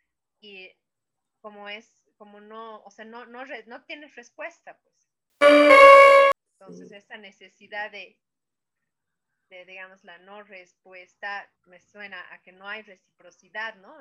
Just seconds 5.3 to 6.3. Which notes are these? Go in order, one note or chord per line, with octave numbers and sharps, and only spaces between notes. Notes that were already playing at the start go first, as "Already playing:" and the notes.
D4
C#5